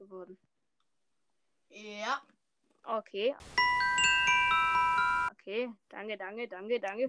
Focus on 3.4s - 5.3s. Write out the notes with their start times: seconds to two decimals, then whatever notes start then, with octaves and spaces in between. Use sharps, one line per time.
3.58 B5 B6
3.80 G6
3.98 F7
4.04 G6 E7
4.27 B5 D7
4.51 E6
4.75 B5
4.98 F6